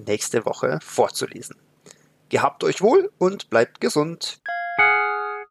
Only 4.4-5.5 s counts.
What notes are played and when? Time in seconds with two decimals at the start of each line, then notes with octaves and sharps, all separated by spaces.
4.46 F5 G#6
4.78 G#4 F#5 D#6 F6